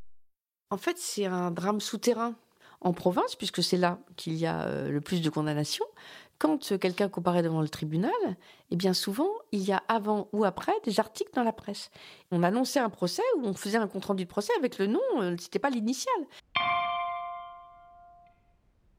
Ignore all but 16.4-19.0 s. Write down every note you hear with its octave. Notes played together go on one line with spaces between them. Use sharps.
F5 C6 D6